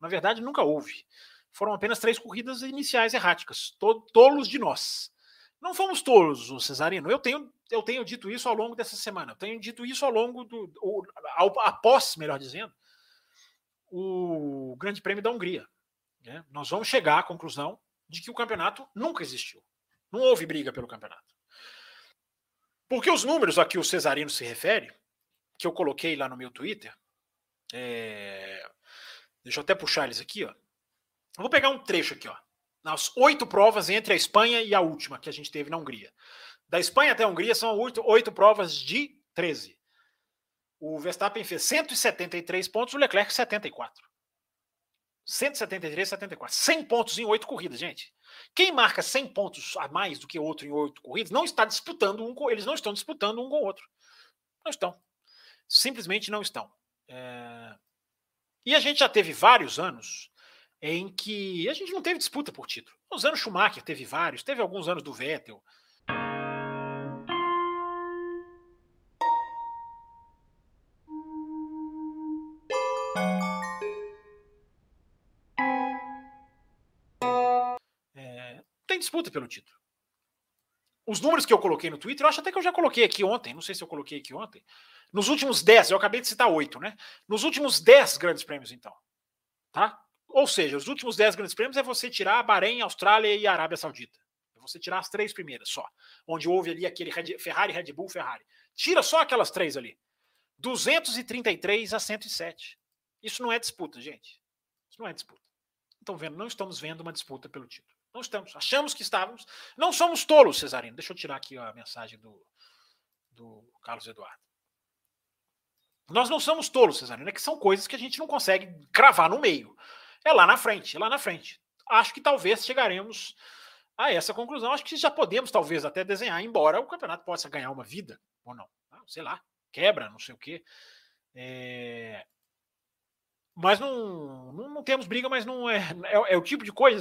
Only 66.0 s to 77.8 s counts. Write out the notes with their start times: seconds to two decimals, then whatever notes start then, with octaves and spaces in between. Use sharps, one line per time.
66.09 C#3 A#3 D#4 C#5
67.29 F4 C6
69.21 A#5
71.10 D#4
72.70 A4 C5 G#5 B5 D6
72.97 D6
73.15 F#3 C5 D#5 G#5 F#6 C#7
73.39 A5 D6 C#7
73.62 C6 A#6
73.81 G#4
75.59 B3 C4 G#5 B5
77.22 B3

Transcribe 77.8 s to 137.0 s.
É... Tem disputa pelo título. Os números que eu coloquei no Twitter, eu acho até que eu já coloquei aqui ontem, não sei se eu coloquei aqui ontem. Nos últimos 10, eu acabei de citar 8, né? Nos últimos 10 grandes prêmios, então. Tá? Ou seja, os últimos 10 grandes prêmios é você tirar Bahrein, Austrália e Arábia Saudita. É você tirar as três primeiras só. Onde houve ali aquele Ferrari, Red Bull, Ferrari. Tira só aquelas três ali. 233 a 107. Isso não é disputa, gente. Isso não é disputa. Estão vendo? Não estamos vendo uma disputa pelo título. Não estamos. Achamos que estávamos. Não somos tolos, Cesarino. Deixa eu tirar aqui a mensagem do, do Carlos Eduardo. Nós não somos tolos, Cesarino. É que são coisas que a gente não consegue cravar no meio. É lá na frente, é lá na frente. Acho que talvez chegaremos a essa conclusão. Acho que já podemos, talvez, até desenhar, embora o campeonato possa ganhar uma vida, ou não. Ah, sei lá, quebra, não sei o quê. É... Mas não, não, não, temos briga, mas não é, é, é, o tipo de coisa,